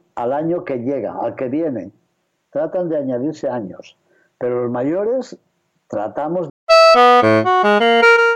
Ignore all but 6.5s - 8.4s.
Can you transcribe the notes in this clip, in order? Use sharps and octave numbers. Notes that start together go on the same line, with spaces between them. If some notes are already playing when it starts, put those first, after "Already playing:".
E5
B3
A2
F#4
G#3
A#3
A#4
A#4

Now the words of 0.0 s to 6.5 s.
al año que llega, al que viene. Tratan de añadirse años. Pero los mayores tratamos